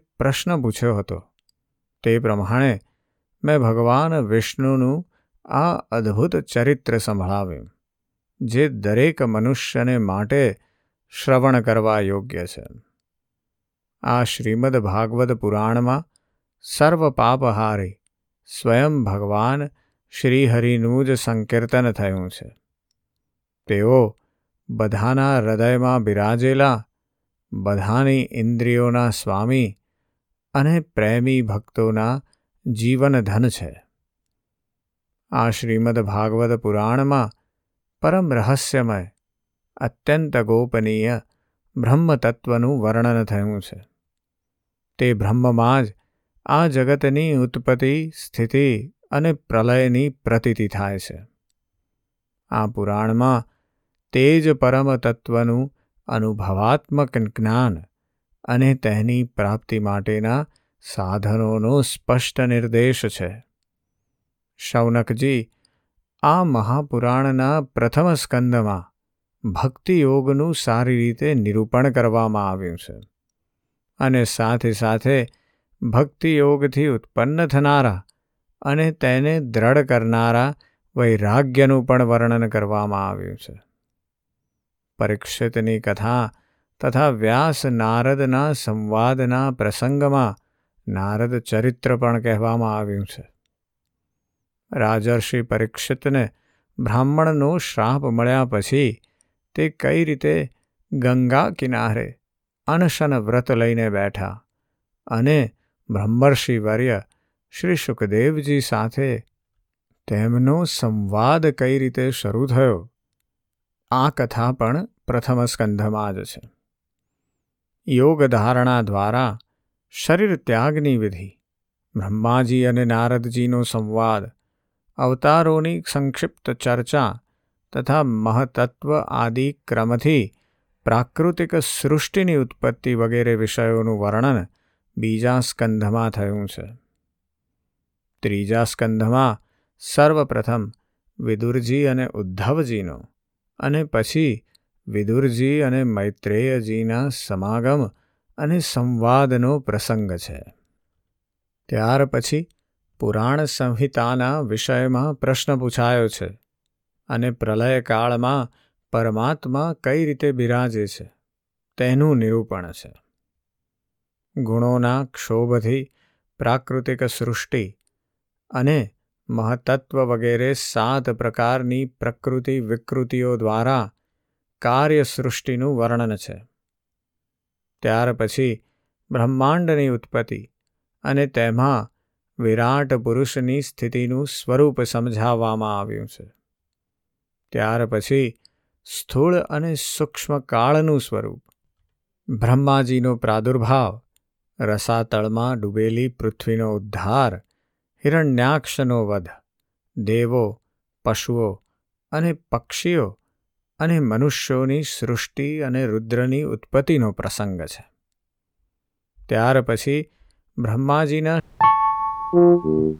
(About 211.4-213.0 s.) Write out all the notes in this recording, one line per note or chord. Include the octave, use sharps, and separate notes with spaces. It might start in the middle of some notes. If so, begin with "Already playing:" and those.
A5 C#6
F3
D#2